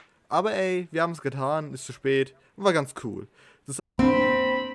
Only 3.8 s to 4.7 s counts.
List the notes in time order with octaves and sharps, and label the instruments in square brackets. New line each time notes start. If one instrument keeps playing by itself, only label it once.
[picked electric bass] A#3 D4 [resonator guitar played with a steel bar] C4 [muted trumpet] B5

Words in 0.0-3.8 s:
Aber ey, wir haben es getan, ist zu spät. War ganz cool. Das